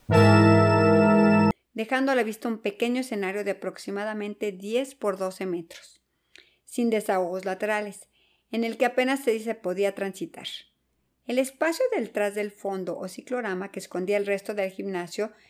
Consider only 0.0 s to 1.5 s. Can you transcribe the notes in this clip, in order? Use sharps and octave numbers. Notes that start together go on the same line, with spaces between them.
G#2 E3 A#4 E5 A5 E7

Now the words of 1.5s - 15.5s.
dejando a la vista un pequeño escenario de aproximadamente 10 por 12 metros sin desahogos laterales, en el que apenas se podía transitar. El espacio detrás del fondo o ciclorama que escondía el resto del gimnasio